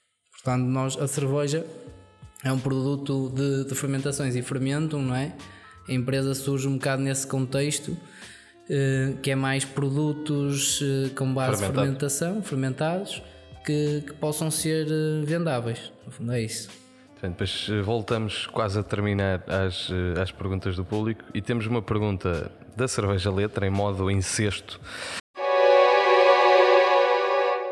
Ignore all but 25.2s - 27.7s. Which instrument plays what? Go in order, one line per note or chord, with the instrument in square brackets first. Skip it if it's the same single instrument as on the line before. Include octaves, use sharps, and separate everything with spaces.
[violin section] F#4 G4 B4 C#5 D5 G#5